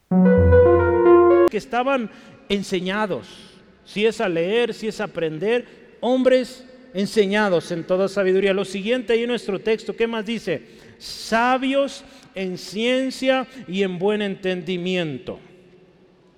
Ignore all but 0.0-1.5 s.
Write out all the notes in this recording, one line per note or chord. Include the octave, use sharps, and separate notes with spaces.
F#3
B4
F2
B4
F4
A#4
F4
C#5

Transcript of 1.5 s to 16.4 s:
que estaban enseñados, si es a leer, si es a aprender, hombres enseñados en toda sabiduría. Lo siguiente ahí en nuestro texto, ¿qué más dice? Sabios en ciencia y en buen entendimiento.